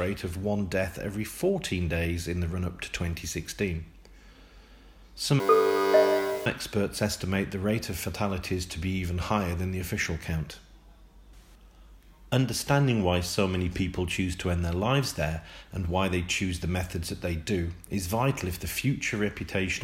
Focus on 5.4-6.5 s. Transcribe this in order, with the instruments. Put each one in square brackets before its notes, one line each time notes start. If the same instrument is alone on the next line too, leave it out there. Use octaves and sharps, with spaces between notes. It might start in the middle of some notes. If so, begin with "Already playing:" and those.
Already playing: [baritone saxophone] G2
[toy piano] A4
D#5